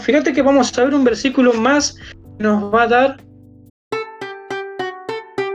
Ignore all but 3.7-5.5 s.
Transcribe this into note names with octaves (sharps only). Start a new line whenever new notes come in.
A4
G4
G4
F#4
A4
G4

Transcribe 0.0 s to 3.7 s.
Fíjate que vamos a ver un versículo más que nos va a dar